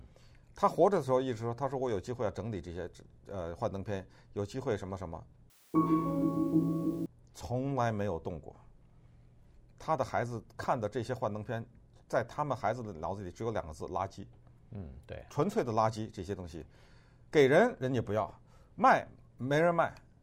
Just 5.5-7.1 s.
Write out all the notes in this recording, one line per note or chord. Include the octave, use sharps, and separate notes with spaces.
E3 C#6
E3
C#4
E3
E3
E3
C#4
E3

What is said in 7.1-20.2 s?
从来没有动过。他的孩子看的这些幻灯片，在他们孩子的脑子里只有两个字：垃圾。嗯，对，纯粹的垃圾这些东西。给人人家不要，卖没人卖，